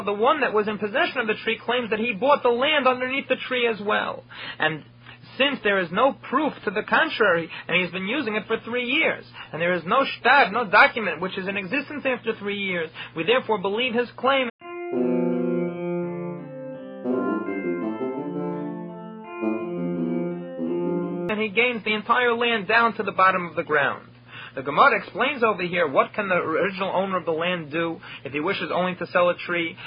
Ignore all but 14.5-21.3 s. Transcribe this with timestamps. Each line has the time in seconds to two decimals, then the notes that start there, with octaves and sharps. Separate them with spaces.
14.61 F4
14.92 C3
14.96 B2 F3
15.32 F3
15.68 F3
16.03 D3
16.39 C4
16.75 G3
17.04 B2
17.10 C3 F4
17.19 G2
17.29 A2
17.46 G2 C5
17.63 F2
17.81 A2 A4
18.00 C3
18.17 D3 F3
18.35 D3
18.53 A3
18.89 A3
19.24 F4
19.42 A2
19.60 F3
19.77 F2
19.95 E2 F3
20.31 C4
20.58 E2
20.67 F2 F3
20.85 G2
21.02 G2 F3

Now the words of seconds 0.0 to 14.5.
the one that was in possession of the tree claims that he bought the land underneath the tree as well. And since there is no proof to the contrary, and he's been using it for three years, and there is no shtar, no document which is in existence after three years, we therefore believe his claim